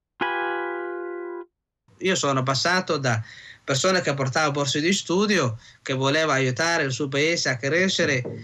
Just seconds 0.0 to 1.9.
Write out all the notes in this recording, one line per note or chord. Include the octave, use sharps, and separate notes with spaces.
F4 G4 B4 G#5 B5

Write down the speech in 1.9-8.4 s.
Io sono passato da persona che portava borse di studio, che voleva aiutare il suo paese a crescere